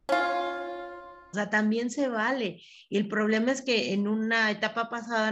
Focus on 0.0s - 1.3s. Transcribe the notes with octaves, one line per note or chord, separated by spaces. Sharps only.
C#4 F4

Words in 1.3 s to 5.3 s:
sea, también se vale. Y el problema es que en una etapa pasada